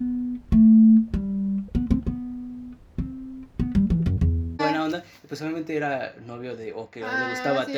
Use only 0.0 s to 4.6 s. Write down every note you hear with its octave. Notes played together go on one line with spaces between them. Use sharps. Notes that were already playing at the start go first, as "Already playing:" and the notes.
Already playing: B3
A3
G3
B3
C4
B3
C4
B3
G3
E3
F#2
E2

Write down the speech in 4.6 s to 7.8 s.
buena onda, y pues obviamente era novio de, o que Ah, le gustaba sí, es